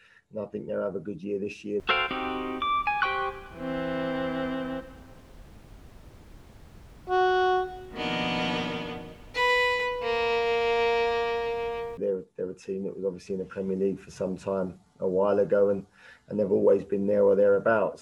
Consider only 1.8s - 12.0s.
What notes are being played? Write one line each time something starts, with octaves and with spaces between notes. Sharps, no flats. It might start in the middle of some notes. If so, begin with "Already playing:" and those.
F#4 A4 C5 F5 G5
C4 D#4 F#4 G4
D6
G#5
G4 C5 G5 C#6 F#6
E3 C4
F#4
F2 B2 D#3 A#3 B3 D4
B4
A#3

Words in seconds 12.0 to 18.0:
They're, they're a team that was obviously in the Premier League for some time a while ago, and, and they've always been there or thereabouts.